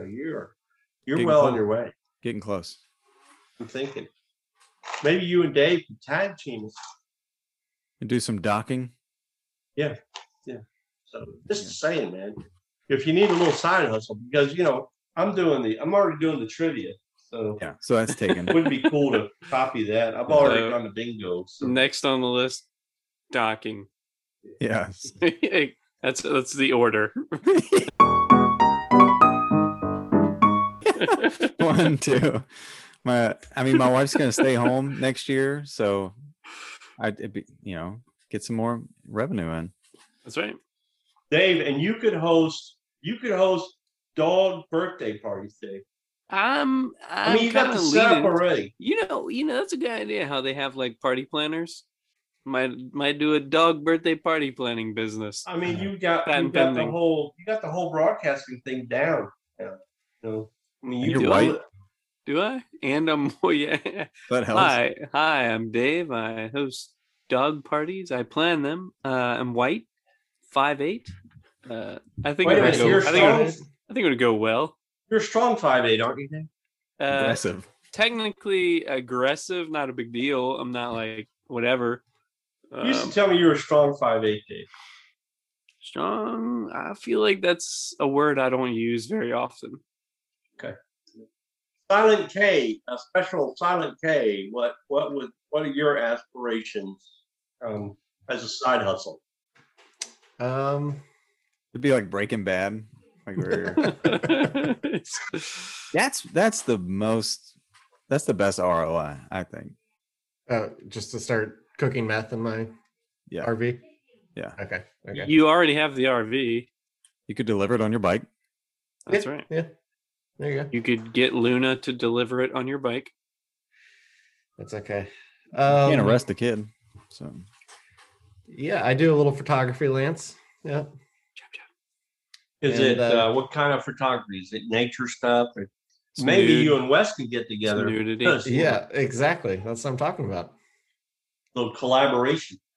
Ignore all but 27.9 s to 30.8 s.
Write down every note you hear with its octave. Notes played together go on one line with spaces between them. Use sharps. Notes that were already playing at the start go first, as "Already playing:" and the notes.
E1 C#6
E2 B2 G#3 B3 C#6
C#2 A#5
B2 G3 B3 B5
C#6
B5
A#1 D#6
G#2 D#3
G1
G2 E3 G#3
G#2 C#6